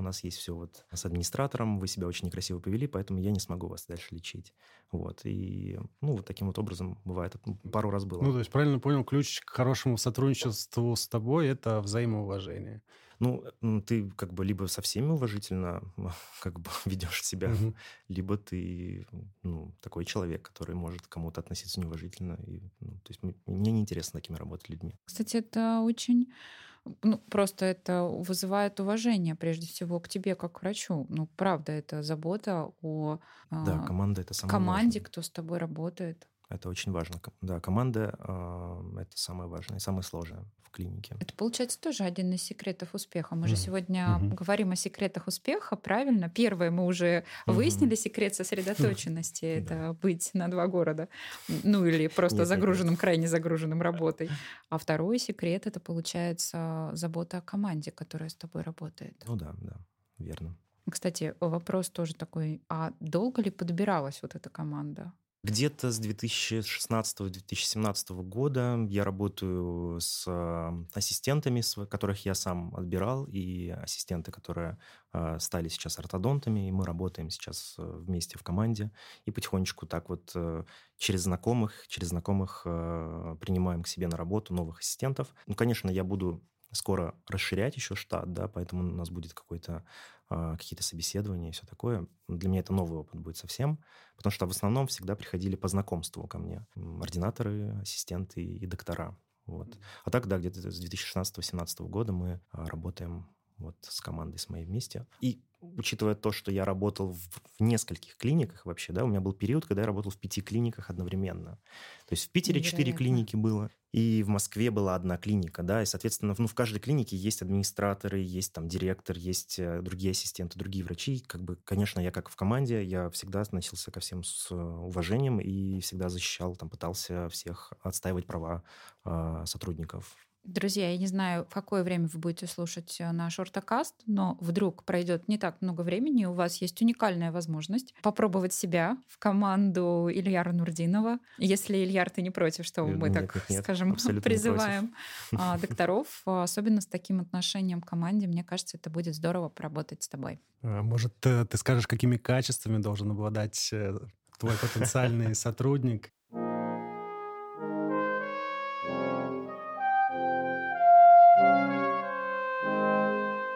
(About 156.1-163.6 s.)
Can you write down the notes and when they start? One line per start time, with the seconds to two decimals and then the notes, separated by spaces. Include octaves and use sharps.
156.31 A#2 F3 A#3 D#4 G#4
157.57 D#3 G#3 D#4 A#4
157.89 C5
158.20 C#5
158.83 F2 C3 G3 C#4
159.46 D#5
159.78 G5
160.09 F2 C3 F3 C4 G5
160.41 G5
160.73 F5
161.36 C3 G3 C#4 F5
161.68 C#5
162.00 C5
162.63 D#3 G#3 C4